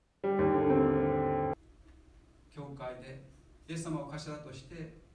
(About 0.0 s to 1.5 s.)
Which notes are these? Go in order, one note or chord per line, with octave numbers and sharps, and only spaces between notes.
G3
D#2
D3
C4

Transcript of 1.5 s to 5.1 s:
教会でイエス様を頭として